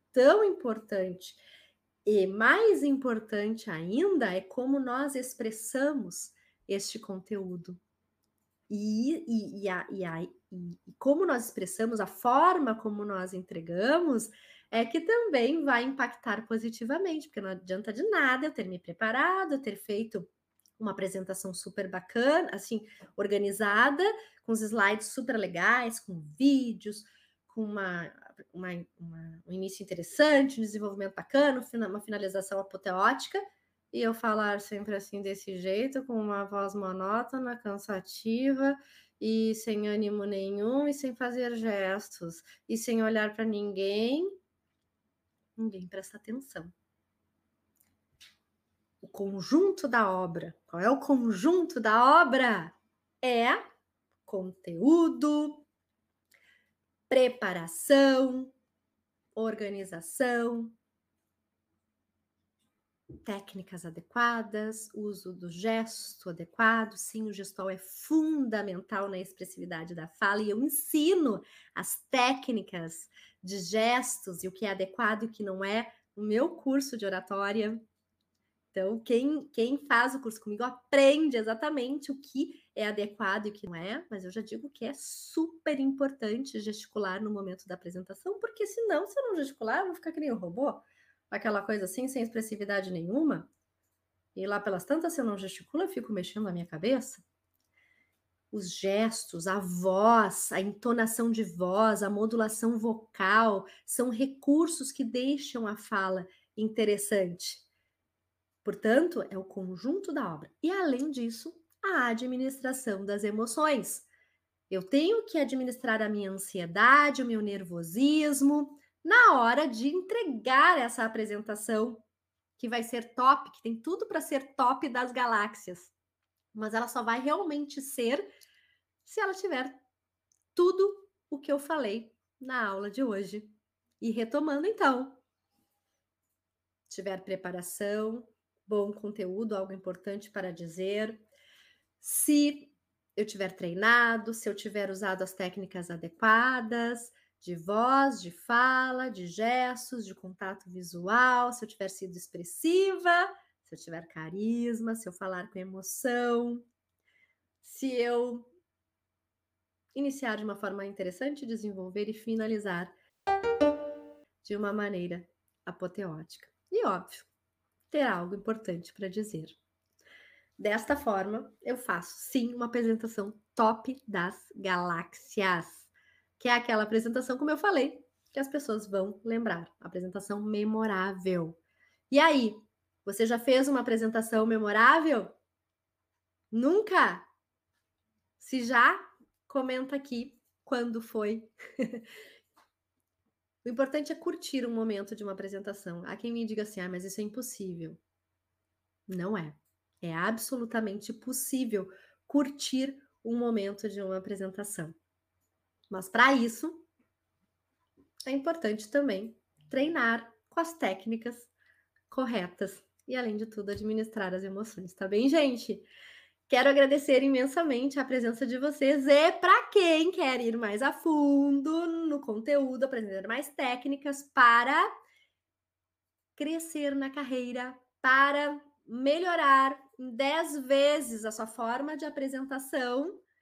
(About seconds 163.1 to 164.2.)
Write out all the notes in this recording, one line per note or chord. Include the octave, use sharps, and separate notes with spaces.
G4
A#4
D4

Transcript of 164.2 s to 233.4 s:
de uma maneira apoteótica. E óbvio, ter algo importante para dizer. Desta forma, eu faço sim uma apresentação top das galáxias, que é aquela apresentação, como eu falei, que as pessoas vão lembrar, apresentação memorável. E aí, você já fez uma apresentação memorável? Nunca? Se já, comenta aqui quando foi. o importante é curtir um momento de uma apresentação. Há quem me diga assim: ah, mas isso é impossível. Não é. É absolutamente possível curtir um momento de uma apresentação. Mas para isso é importante também treinar com as técnicas corretas e, além de tudo, administrar as emoções, tá bem, gente? Quero agradecer imensamente a presença de vocês e para quem quer ir mais a fundo no conteúdo, aprender mais técnicas para crescer na carreira, para melhorar 10 vezes a sua forma de apresentação